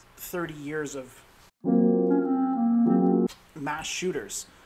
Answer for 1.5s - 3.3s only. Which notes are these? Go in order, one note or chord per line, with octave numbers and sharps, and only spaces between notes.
F#3 A#3 C4 F4 A#4
C#4
C#4
C4
A#3
F#3 A#3 C4 F4 G#4
C4
C#4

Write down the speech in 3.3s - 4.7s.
mass shooters,